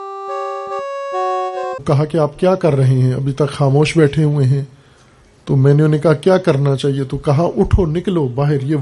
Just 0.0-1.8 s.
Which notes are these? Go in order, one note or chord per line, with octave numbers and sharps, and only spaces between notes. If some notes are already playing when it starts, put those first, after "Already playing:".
Already playing: G4
C#5
C#5
F#4
C5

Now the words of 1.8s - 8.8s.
کہا کہ آپ کیا کر رہے ہیں؟ ابھی تک خاموش بیٹھے ہوئے ہیں۔ تو میں نے انہیں کہا، کیا کرنا چاہیے؟ تو کہا، اٹھو، نکلو، باہر۔ یہ